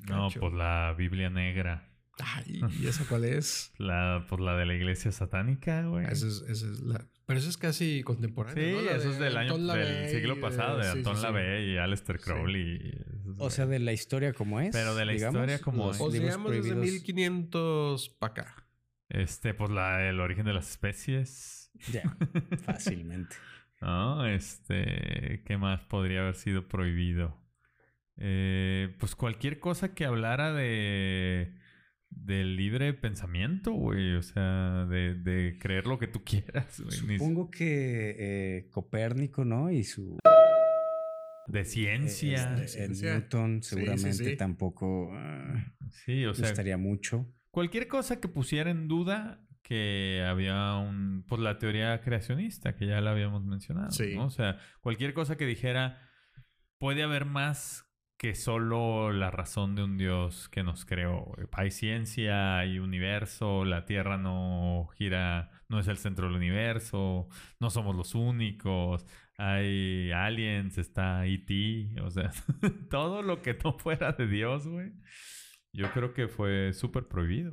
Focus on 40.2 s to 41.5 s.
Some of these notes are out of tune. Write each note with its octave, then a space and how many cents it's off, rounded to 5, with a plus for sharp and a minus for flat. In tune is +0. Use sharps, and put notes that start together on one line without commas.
E5 -40